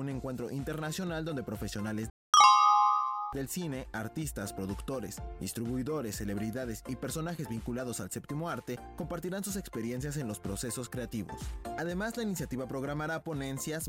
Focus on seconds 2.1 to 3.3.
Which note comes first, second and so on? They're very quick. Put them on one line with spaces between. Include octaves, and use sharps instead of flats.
D#6 D6 G#5 C6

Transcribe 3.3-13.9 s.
del cine, artistas, productores, distribuidores, celebridades y personajes vinculados al séptimo arte compartirán sus experiencias en los procesos creativos. Además, la iniciativa programará ponencias,